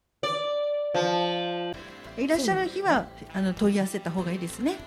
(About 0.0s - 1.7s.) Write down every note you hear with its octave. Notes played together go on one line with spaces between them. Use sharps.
D5
F3